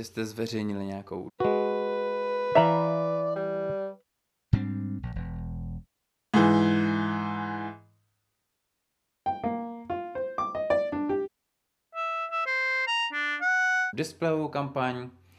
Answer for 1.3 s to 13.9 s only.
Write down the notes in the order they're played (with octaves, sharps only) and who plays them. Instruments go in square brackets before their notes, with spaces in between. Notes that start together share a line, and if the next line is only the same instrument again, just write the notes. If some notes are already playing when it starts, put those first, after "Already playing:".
[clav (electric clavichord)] G#3 F#4 [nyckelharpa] B4
[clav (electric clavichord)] E3 F5 [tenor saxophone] D5 [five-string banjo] E5 A#5 B5
[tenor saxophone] G3
[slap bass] G#2 G3 C4 D4
A#1
E1
[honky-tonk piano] G#2 E3
[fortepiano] G5
A#3
F4
C5
D6
D#5
D5
D4
G4
[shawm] E5
E5
C5
A#5
D4
F#5